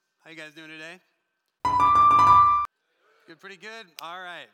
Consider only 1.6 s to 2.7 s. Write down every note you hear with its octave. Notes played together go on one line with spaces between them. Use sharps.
B5
D6
D6
D6
B5
D6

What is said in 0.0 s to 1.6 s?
How you guys doing today?